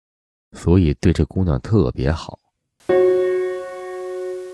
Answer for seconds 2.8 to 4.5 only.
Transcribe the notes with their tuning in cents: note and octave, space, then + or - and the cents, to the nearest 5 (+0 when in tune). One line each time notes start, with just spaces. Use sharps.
F#4 -10 C#5 -35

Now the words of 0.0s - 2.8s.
所以对这姑娘特别好，